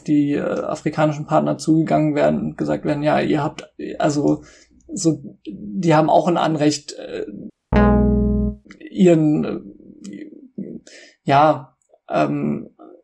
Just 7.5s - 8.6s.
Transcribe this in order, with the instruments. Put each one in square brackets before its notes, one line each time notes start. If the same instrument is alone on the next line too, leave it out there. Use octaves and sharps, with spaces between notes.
[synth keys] B1 G#3